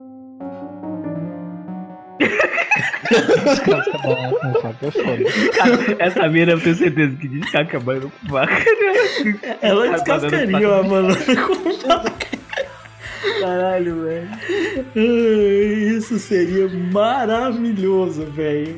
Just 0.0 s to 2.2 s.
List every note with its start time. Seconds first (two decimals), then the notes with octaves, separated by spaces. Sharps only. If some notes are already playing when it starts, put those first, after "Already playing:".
Already playing: C4
0.40 F#3 C#4
0.62 D4
0.83 F#3 D#4
0.94 F3
1.04 E3 D4
1.15 E3
1.25 F3
1.68 F#3
1.90 F#3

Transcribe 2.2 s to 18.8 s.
Descasca a banana com faca, é foda. Essa mina eu tenho certeza que descaca banho com vaca. Ela A descascaria a banana com faca. Caralho, velho. Isso seria maravilhoso, velho.